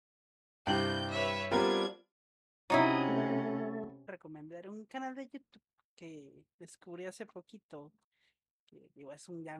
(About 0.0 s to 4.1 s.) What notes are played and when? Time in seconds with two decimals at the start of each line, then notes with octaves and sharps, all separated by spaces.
0.67 C2 G2 C3 G5 G6 F#7
1.11 B4 C#5 E5
1.51 G3 B3 C4 D4 F4 G4 A#4 G#6
2.70 C3 F#3 C#4 D#4 E4 D#6
3.08 A3